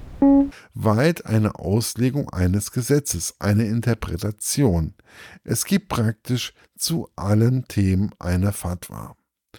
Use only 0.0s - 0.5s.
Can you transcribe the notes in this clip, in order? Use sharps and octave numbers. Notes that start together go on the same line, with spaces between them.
C#4